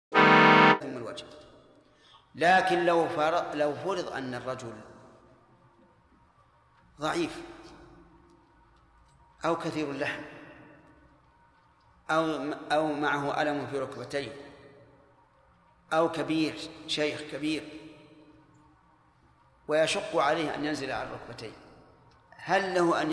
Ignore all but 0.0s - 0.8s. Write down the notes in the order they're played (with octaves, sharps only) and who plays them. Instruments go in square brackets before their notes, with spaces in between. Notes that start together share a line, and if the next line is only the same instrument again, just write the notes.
[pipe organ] D#3 G3 A3 B3 D#4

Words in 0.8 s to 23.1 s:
ثم الوجه. لكن لو فرض لو فرض أن الرجل ضعيف أو كثير اللحم أو أو معه ألم في ركبتيه أو كبير شيخ كبير ويشق عليه أن ينزل على الركبتين. هل له أن